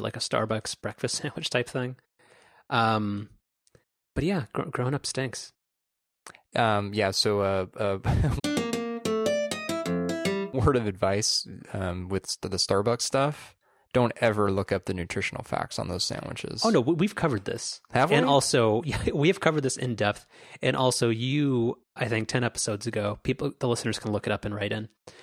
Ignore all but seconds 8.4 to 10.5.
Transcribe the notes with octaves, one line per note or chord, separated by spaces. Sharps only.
D4
A#3
A#3
A3
D5
D#5
E4
F2
E4
G3